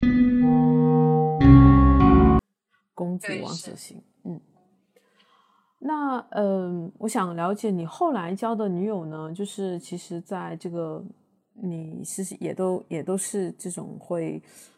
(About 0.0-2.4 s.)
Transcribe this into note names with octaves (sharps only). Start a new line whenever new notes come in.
B3
D#3
C2 C3 C#4
A1 D2 F#4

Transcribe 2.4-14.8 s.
公主王子型。嗯，那嗯，我想了解你后来交的女友呢？就是其实在这个你是也都也都是这种会